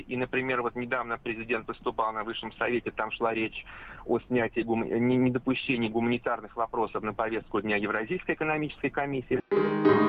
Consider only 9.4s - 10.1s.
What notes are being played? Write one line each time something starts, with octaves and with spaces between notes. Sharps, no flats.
G#3
D#3
A2 G#3 D#4